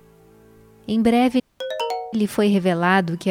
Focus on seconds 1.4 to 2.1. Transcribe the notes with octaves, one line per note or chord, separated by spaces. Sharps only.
C5
D#5
A#4 A#5
F#5